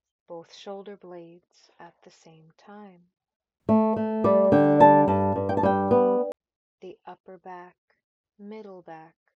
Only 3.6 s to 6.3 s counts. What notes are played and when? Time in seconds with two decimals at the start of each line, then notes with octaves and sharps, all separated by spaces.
3.69 A3
3.96 A3
4.24 G3 D5
4.52 D3 G5
4.80 G3 A5
5.08 G2 A5
5.36 G2
5.49 G5
5.57 A5
5.63 G3 G5
5.91 B3